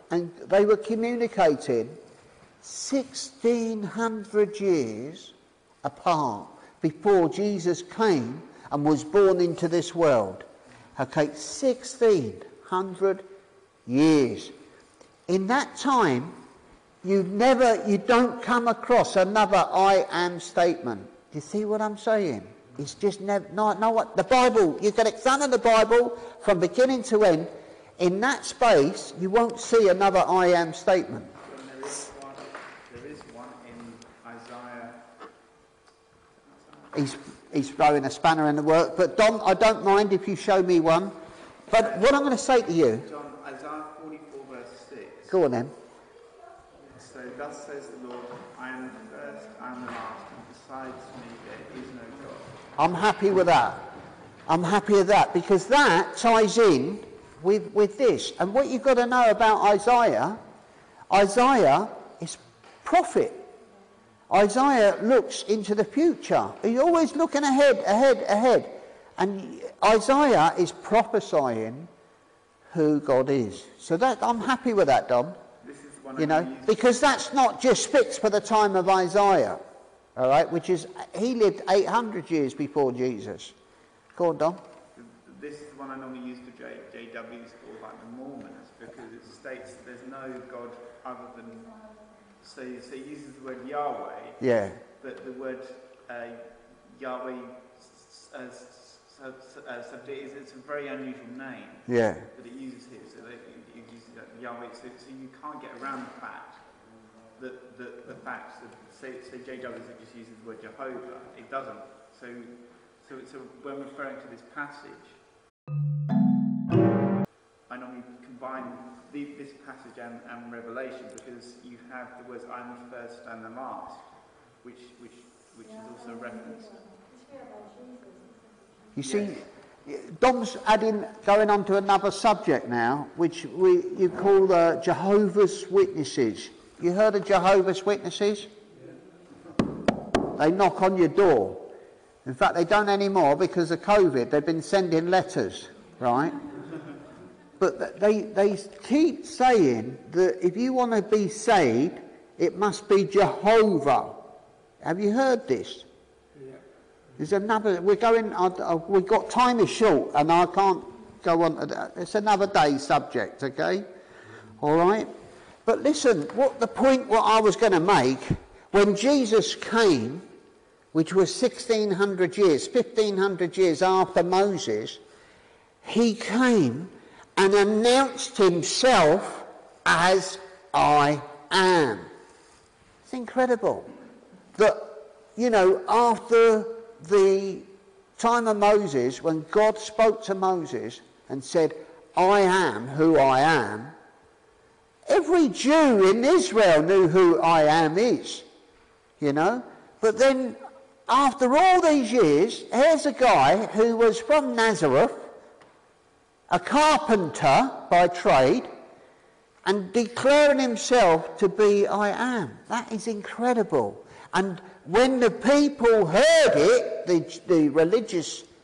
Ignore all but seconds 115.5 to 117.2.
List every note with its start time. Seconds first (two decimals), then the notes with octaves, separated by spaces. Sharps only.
115.68 D3
116.09 F#3 G#3 B3
116.70 A#2 C#3 F#3 G3 E4 F#4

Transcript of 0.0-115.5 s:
and they were communicating 1600 years apart before Jesus came and was born into this world. Okay, 1600 years. In that time, you never, you don't come across another I am statement. Do you see what I'm saying? It's just never, no, no, what, the Bible, you can examine the Bible from beginning to end. In that space, you won't see another I am statement. There is one, there is one in Isaiah. He's, he's throwing a spanner in the work. But Dom, I don't mind if you show me one. But what I'm going to say to you, John, Isaiah 44 verse 6. go on then. So thus says the Lord, I am the first, I am the last, and besides me there is no God. I'm happy with that. I'm happy with that because that ties in with, with this. And what you've got to know about Isaiah, Isaiah is prophet. Isaiah looks into the future. He's always looking ahead, ahead, ahead. And Isaiah is prophesying who God is. So that I'm happy with that, Dom. This is the one You know, because that's not just fixed for the time of Isaiah, all right, which is, he lived 800 years before Jesus. Go on, Dom. This is the one I normally use for J, JWs or like the Mormons because it states there's no God other than. So, so it uses the word Yahweh, Yeah, but the word uh, Yahweh uh, sub- uh, subject is it's a very unusual name. yeah, that it uses here. So it uses Yahweh. So, so you can't get around the fact that the, the fact that say, say just uses the word Jehovah. It doesn't. So, so, so when referring to this passage,